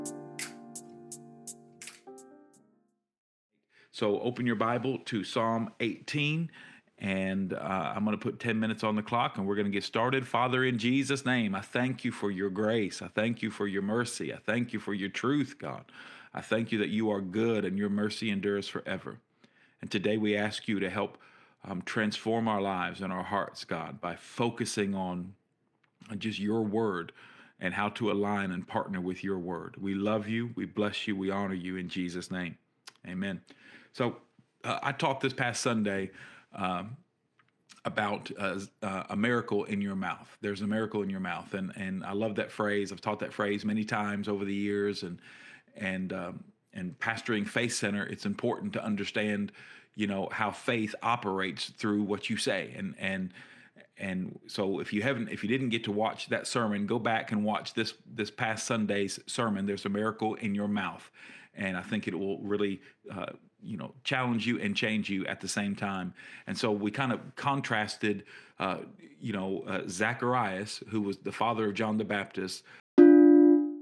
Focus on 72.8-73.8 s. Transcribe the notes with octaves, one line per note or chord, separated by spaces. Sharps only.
D4 F4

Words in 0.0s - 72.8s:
So, open your Bible to Psalm 18 and uh, I'm going to put 10 minutes on the clock and we're going to get started. Father, in Jesus' name, I thank you for your grace. I thank you for your mercy. I thank you for your truth, God. I thank you that you are good and your mercy endures forever. And today we ask you to help um, transform our lives and our hearts, God, by focusing on just your word and how to align and partner with your word. We love you. We bless you. We honor you in Jesus' name. Amen. So uh, I talked this past Sunday um, about uh, uh, a miracle in your mouth. There's a miracle in your mouth, and and I love that phrase. I've taught that phrase many times over the years, and and um, and pastoring Faith Center. It's important to understand, you know, how faith operates through what you say, and and and so if you haven't if you didn't get to watch that sermon go back and watch this this past sunday's sermon. There's a miracle in your mouth. And i think it will really uh, you know challenge you and change you at the same time. And so we kind of contrasted uh, you know uh, zacharias who was the father of john the baptist